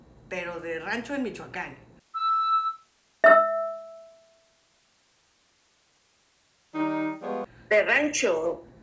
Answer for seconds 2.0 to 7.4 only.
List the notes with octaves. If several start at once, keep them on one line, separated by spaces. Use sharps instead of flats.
E6
E5 E6
D#3 G3 D#4
F3 G3 G#3 B3 C#5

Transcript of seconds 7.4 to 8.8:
De rancho.